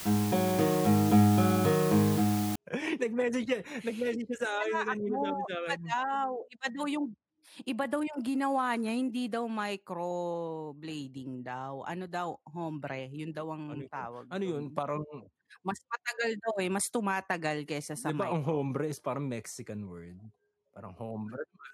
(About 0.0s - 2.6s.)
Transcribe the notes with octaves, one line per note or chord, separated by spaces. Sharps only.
G#2
F#3
D#3
G#2
G#2
F#3
D#3
G#2
G#2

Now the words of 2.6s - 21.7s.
nag-message siya, nag-message siya sa akin ano, sabi sa iba daw. Iba daw yung Iba daw yung ginawa niya, hindi daw microblading daw. Ano daw, hombre. Yun daw ang Ano yun? tawag. Ano yun? Parang, Mas matagal daw eh. Mas tumatagal kaysa sa di ba ang micro. hombre is parang Mexican word? Parang hombre.